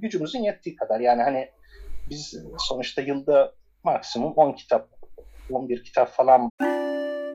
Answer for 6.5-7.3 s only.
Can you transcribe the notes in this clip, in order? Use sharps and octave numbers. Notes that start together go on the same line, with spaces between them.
C#4 D#4 F4 D5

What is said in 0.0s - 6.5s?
gücümüzün yettiği kadar. Yani hani biz sonuçta yılda maksimum 10 kitap 11 kitap falan